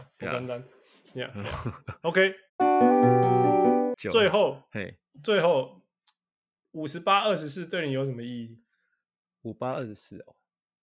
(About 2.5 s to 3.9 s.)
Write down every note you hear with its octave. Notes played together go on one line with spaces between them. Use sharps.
D4 F#4
B3
G4
B2
F#3
D4
B3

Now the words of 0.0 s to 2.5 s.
简单单，Yeah，OK，